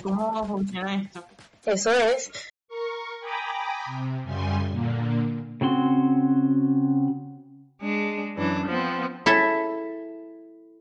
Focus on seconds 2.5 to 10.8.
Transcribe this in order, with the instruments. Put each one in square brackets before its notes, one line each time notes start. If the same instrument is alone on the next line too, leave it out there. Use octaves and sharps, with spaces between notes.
[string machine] A#4 C#6
G5 G#5 A#5 B5 D6 D#6
C3
F#2 C#3 G3 G#5 C6
A#2 D3 A#3
[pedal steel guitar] C#3 C4 F#4 C6
[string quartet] G#3 D4
F#2 E3 D4
F3 B3 C4
[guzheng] E4 A4 E5 A5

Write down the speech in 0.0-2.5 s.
cómo funciona esto. Eso es.